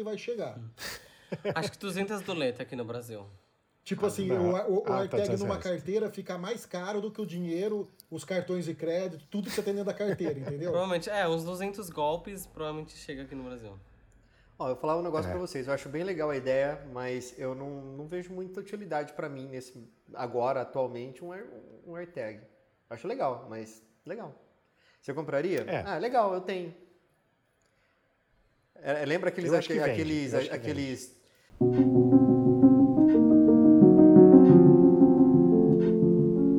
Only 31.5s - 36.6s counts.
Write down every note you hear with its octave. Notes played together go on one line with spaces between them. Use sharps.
B2
C4
B2
C4
B2
B2
C4
C4
D#4
A#3
D#4
A#3
D#4
F#3
D#4
F#3
C4
F3
F3
C4
C4
C4
F3
A3
F3
A3
F3
F3
C#4